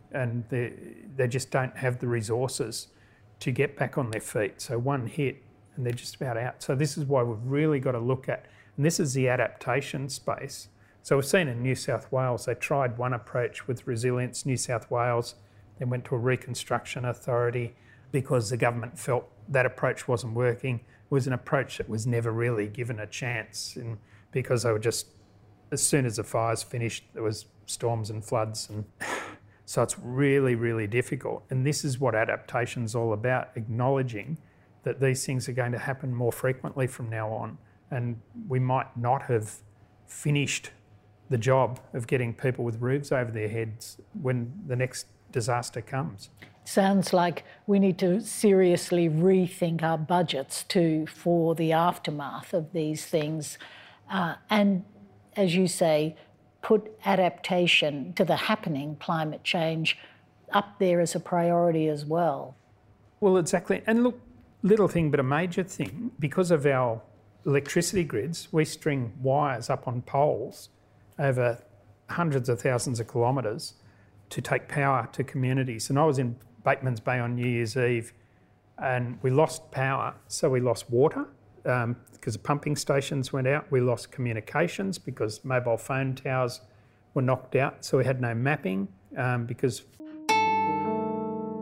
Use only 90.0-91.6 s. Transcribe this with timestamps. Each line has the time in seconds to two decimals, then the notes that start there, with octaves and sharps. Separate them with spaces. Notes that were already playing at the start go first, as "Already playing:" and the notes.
Already playing: D#4
90.11 D#4
90.29 G2 A4
90.47 G2
90.66 D#3
90.84 A3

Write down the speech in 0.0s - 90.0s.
and they, they just don't have the resources to get back on their feet. So one hit and they're just about out. So this is why we've really got to look at, and this is the adaptation space. So we've seen in New South Wales, they tried one approach with Resilience New South Wales, then went to a reconstruction authority because the government felt that approach wasn't working It was an approach that was never really given a chance and because they were just, as soon as the fires finished, there was storms and floods. And so it's really, really difficult. And this is what adaptation is all about, acknowledging that these things are going to happen more frequently from now on. And we might not have finished the job of getting people with roofs over their heads when the next disaster comes. Sounds like we need to seriously rethink our budgets too for the aftermath of these things. Uh, and as you say, put adaptation to the happening climate change up there as a priority as well. Well, exactly. And look, little thing, but a major thing, because of our electricity grids, we string wires up on poles over hundreds of thousands of kilometres to take power to communities. And I was in Batemans Bay on New Year's Eve, and we lost power. So we lost water um, because the pumping stations went out. We lost communications because mobile phone towers were knocked out. So we had no mapping um, because